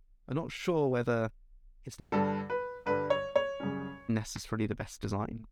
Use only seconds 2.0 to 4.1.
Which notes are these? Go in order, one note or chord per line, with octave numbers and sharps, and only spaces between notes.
G2 D3 G3 A4
B4
G2 D3 G3 B4
C#5
C#5
F#2 C#3 G3 C#4